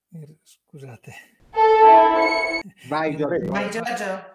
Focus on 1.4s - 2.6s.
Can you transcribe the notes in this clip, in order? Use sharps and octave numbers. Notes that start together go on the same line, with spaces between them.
A4
E4
C#7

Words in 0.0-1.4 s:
Scusate.